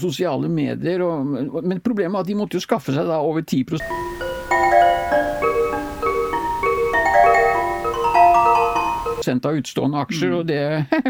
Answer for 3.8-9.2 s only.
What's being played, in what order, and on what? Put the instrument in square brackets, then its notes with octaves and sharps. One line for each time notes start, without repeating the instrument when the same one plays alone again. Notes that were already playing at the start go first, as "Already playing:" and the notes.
Already playing: [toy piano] E5
F4
C5
F4 E5 G5
G5
D5 F5
C5
D4 D5
G4 A#4
D4
G4 A#4
E4
G4 A#4
E4 E5
G5
D5 F5
G4 A#4
E5 G5
F4
A#4
C6
A#5
F4 F5 A5
A#5 D6
A#4
A5 C6
E4 A5 C6
A#4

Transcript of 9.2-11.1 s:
av utstående aksjer, og det,